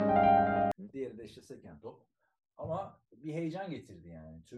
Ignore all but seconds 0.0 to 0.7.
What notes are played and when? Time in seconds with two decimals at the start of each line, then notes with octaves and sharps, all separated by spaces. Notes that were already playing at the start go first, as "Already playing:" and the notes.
Already playing: G#2 G3 C#4 D#5
0.09 G5
0.16 F5
0.23 G5
0.38 G5
0.47 F5
0.56 D#5